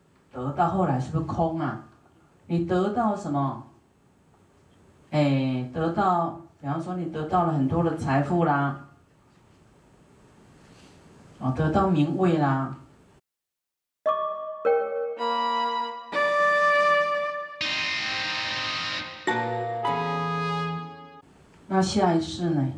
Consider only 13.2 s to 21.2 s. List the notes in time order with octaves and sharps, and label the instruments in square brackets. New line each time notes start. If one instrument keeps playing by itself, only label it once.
[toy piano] D#5 C#6 D6
A#4 C#5 G5
[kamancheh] A#3 B5
[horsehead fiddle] D5
[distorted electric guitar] C4 D#4
[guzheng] A#2 A#3 [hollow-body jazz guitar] F#4 B4 [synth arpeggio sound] A5 A#6
[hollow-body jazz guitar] E2 B5 [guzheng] C#4 A4 [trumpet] G#4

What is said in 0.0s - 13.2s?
得到后来是不是空啊？你得到什么？哎，得到，比方说你得到了很多的财富啦，哦，得到名位啦，